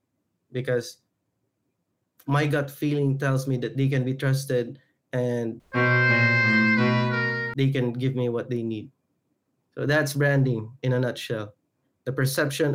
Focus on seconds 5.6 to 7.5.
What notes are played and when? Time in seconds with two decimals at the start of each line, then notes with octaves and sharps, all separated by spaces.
5.74 B2 C5
6.09 A#2
6.42 A2
6.77 B2 B4
7.11 A#4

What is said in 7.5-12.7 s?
they can give me what they need. So that's branding in a nutshell. The perception